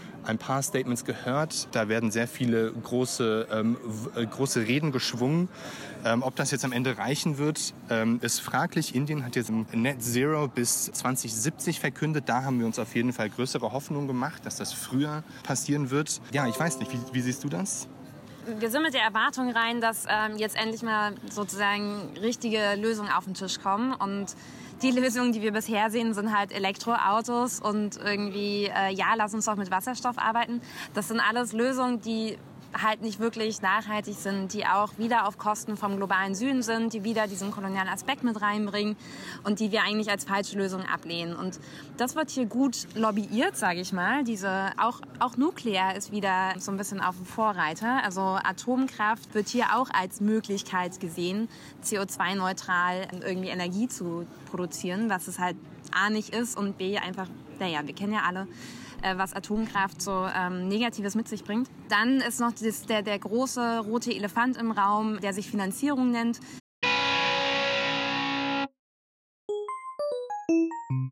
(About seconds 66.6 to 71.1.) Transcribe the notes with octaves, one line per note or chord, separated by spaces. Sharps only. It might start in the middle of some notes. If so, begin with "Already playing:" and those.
C#4 B4
G#4
C6
D5
B4
G#5
E4
A#5
C3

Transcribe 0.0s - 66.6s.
ein paar Statements gehört. Da werden sehr viele große, ähm, äh, große Reden geschwungen. Ähm, ob das jetzt am Ende reichen wird, ähm, ist fraglich. Indien hat jetzt Net Zero bis 2070 verkündet. Da haben wir uns auf jeden Fall größere Hoffnung gemacht, dass das früher passieren wird. Ja, ich weiß nicht. Wie, wie siehst du das? wir sind mit der Erwartung rein, dass ähm, jetzt endlich mal sozusagen richtige Lösungen auf den Tisch kommen und die Lösungen, die wir bisher sehen, sind halt Elektroautos und irgendwie, äh, ja, lass uns doch mit Wasserstoff arbeiten. Das sind alles Lösungen, die halt nicht wirklich nachhaltig sind, die auch wieder auf Kosten vom globalen Süden sind, die wieder diesen kolonialen Aspekt mit reinbringen und die wir eigentlich als falsche Lösung ablehnen. Und das wird hier gut lobbyiert, sage ich mal. Diese auch auch Nuklear ist wieder so ein bisschen auf dem Vorreiter. Also Atomkraft wird hier auch als Möglichkeit gesehen, CO2-neutral irgendwie Energie zu produzieren, was es halt A nicht ist und B einfach, naja, wir kennen ja alle, äh, was Atomkraft so ähm, Negatives mit sich bringt. Dann ist noch das, der, der große rote Elefant im Raum, der sich Finanzierung nennt.